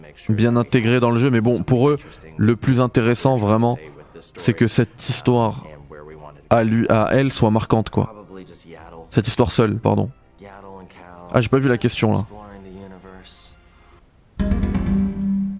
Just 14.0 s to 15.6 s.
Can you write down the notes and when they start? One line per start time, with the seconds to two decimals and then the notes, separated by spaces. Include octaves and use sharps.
14.40 G#3
14.51 A#3
14.63 B3
14.75 E3
14.86 G3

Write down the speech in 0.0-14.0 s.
bien intégré dans le jeu. Mais bon, pour eux, le plus intéressant vraiment, c'est que cette histoire um, to à, lui, à elle soit marquante, quoi. Cette histoire seule, pardon. Ah, j'ai pas vu la question là.